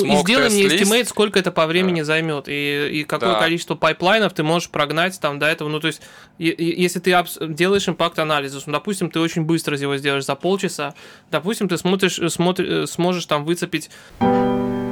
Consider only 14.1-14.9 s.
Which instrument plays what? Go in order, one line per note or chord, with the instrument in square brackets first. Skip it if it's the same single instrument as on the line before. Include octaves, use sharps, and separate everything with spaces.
[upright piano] B2 G3 B3 G5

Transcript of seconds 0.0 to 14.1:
и smoke сделай мне estimate, сколько это по времени займет, и, и какое Да. количество пайплайнов ты можешь прогнать там до этого. Ну, то есть, и- и- если ты делаешь impact анализ, ну, допустим, ты очень быстро его сделаешь за полчаса, допустим, ты смотришь, э, смотри- сможешь там выцепить